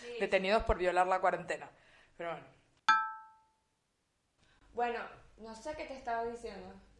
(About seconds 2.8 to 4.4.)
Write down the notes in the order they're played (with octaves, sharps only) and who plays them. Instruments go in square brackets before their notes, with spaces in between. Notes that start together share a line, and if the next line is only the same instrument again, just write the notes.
[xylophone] A5 E6 G6 G#6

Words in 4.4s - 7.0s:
Bueno, no sé qué te estaba diciendo.